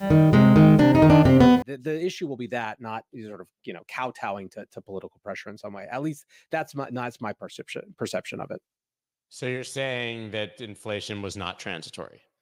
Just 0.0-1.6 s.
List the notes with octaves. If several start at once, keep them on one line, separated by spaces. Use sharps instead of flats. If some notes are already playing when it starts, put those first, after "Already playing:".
Already playing: G3
D#3
C3 G#3
D#3
C3 D4
D#4
D#3
D4
C3 C4
B3